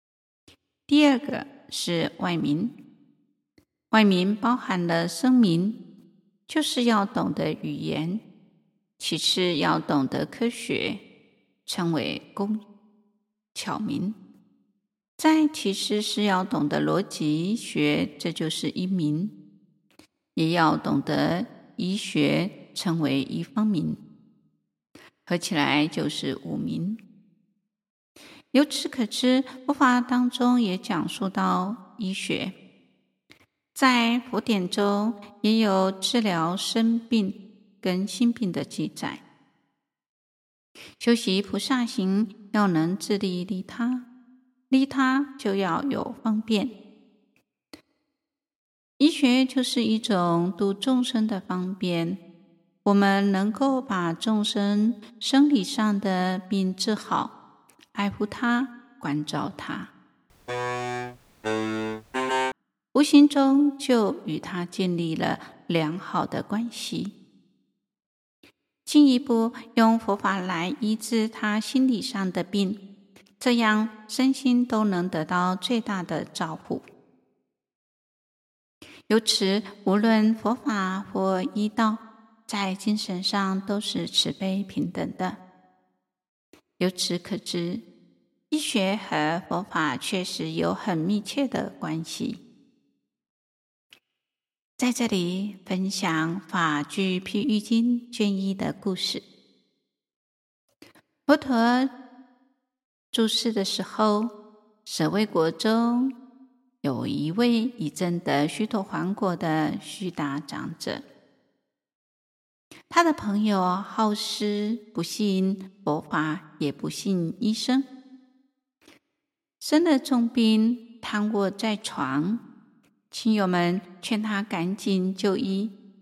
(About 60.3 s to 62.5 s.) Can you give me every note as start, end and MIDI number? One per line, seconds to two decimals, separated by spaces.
60.48 61.08 47
61.45 61.94 45
62.15 62.26 48
62.29 62.49 48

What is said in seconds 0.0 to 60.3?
第二个是外明，外明包含了声明，就是要懂得语言；其次要懂得科学，称为工巧明；再其次是要懂得逻辑学，这就是一明；也要懂得医学，称为一方明。合起来就是五明。由此可知，佛法当中也讲述到医学，在佛典中也有治疗身病跟心病的记载。修习菩萨行，要能自利利他，利他就要有方便。医学就是一种度众生的方便，我们能够把众生生理上的病治好。爱护他，关照他，